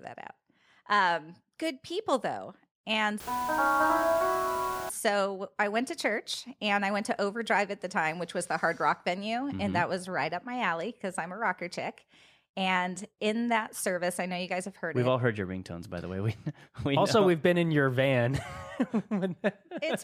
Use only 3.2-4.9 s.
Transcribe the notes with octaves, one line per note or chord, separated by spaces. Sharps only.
B3
D#4
C#4
D#4
E4
F#4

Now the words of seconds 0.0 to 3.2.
that out. Um, good people though. And